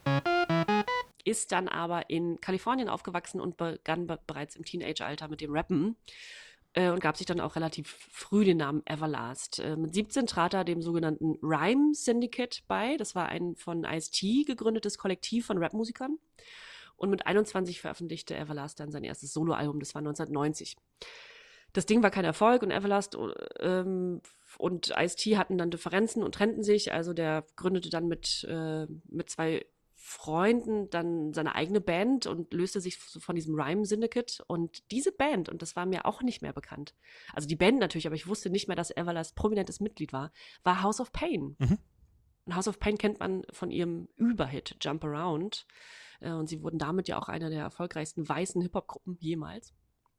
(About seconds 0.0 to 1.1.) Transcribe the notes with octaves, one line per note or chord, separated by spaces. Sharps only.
C#3
F4
E3
G#3
B4